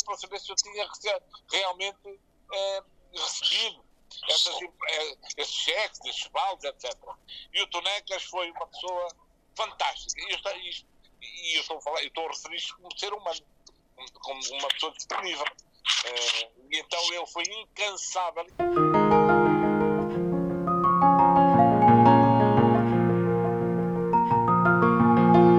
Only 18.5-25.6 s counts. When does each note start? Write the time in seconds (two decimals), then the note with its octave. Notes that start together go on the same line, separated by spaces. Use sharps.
18.59 F4
18.76 D#3 D#6
18.94 G#3 A#5
19.11 A#4 G#5
19.29 F4 F6
19.46 D#3
19.63 G#3
19.80 A#4
19.98 F4
20.15 F3
20.32 C#4
20.50 F3
20.67 F4 D#6
20.84 F3 C#6
21.02 C#4 G#5
21.19 F3 A#5
21.36 C#4 G#5
21.54 A#2
21.59 F5
21.71 G#3
21.82 G#5
21.88 A#2
22.05 C#4 A#5
22.23 A#2
22.40 G#3
22.57 A#2
22.75 F4
22.92 F3
23.09 A#3
23.27 A#4
23.44 F4
23.61 F3
23.78 A#3
23.96 A#4
24.13 A#3 A#5
24.30 A#2 A#5
24.48 F3 D#6
24.65 F4 F6
24.82 A#3 C#6
25.00 A#2
25.05 G#5
25.17 F3
25.29 G#5
25.34 F4